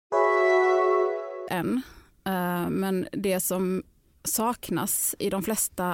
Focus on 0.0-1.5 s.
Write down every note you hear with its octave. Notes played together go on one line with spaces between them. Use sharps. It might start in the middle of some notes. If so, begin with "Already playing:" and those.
F#4 G#4 B4 C#5 E5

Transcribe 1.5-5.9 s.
än. Eh, men det som saknas i de flesta